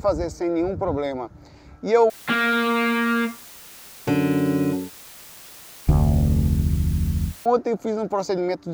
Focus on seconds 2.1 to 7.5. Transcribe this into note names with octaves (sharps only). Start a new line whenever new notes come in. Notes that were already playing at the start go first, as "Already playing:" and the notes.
A#3
F#2 D3
F1 D2